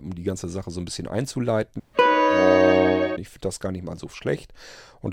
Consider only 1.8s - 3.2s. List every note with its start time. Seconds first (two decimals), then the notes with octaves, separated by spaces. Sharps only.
1.99 D#4 B4 C#5
2.32 F#2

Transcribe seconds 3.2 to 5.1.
Ich finde das gar nicht mal so schlecht und